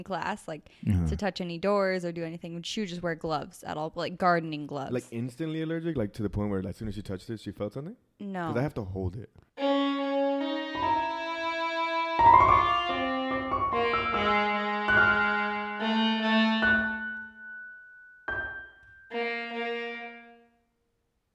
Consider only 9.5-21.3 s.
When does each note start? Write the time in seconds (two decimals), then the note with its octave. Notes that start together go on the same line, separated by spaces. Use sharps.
9.58 C#4
10.00 C#4
10.41 D#4
10.75 B5
10.82 E4 A#5
12.19 A#5
12.26 B5
12.34 C6
12.40 C#6
12.48 F4 D6
12.89 C4 D6
13.31 D6
13.52 C#6
13.72 A#3 C6
13.93 E6
14.14 G#3 E6
14.55 G#3
14.88 F#6
14.97 F6
15.80 A3
16.21 A3
16.62 F#6
18.28 G6
19.11 A#3
19.52 A#3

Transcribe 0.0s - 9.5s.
class, like Uh-huh. to touch any doors or do anything. She would just wear gloves at all, like gardening gloves. Like instantly allergic, like to the point where as soon as she touched it, she felt something. no, Because I have to hold it.